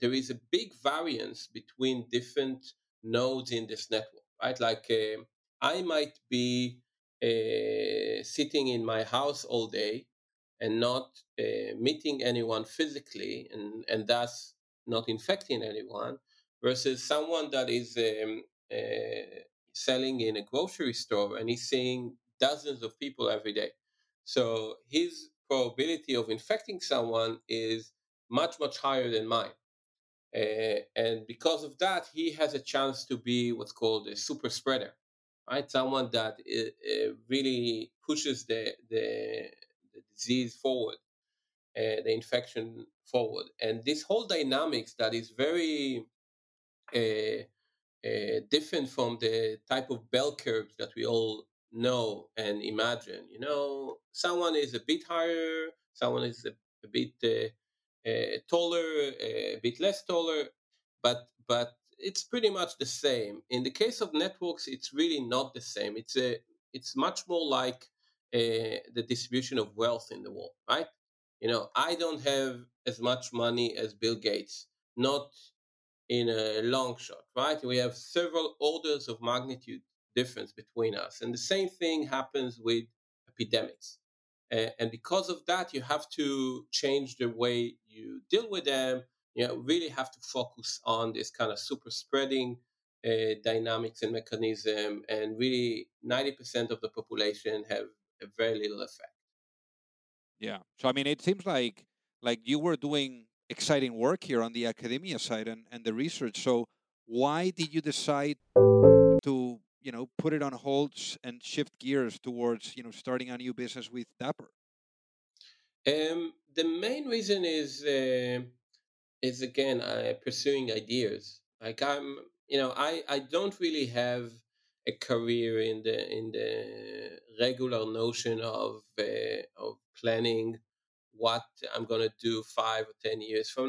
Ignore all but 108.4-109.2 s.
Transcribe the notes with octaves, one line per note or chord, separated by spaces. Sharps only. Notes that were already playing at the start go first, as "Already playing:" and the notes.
A2 G4 B4
A1 A4 C5